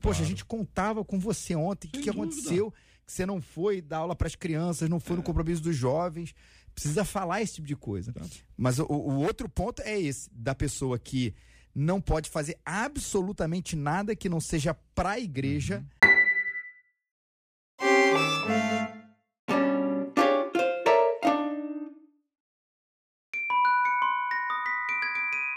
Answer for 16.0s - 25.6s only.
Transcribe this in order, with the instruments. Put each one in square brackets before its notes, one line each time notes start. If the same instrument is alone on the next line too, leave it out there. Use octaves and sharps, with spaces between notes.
[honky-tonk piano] B6
[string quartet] C4 C#4 G4 C6
D#3 D6 E6
G#2 A3 A4 F5
[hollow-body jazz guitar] B2 G3 C#4 D4
D4 F4 G4 G#4 C#5
F4 C5
A4 A#4 C#5 D5 E5 A#5
D4 D#4 F5
[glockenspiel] D7
B5
F#6
C#7
C6
A#6
D#6
B6
D7
G#6
D7
D#7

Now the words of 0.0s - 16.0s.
Poxa, claro. a gente contava com você ontem, o que, que aconteceu? Que você não foi dar aula para as crianças, não foi é. no compromisso dos jovens precisa falar esse tipo de coisa. Tá. Mas o, o, outro ponto é esse, da pessoa que não pode fazer absolutamente nada que não seja para a igreja, uhum.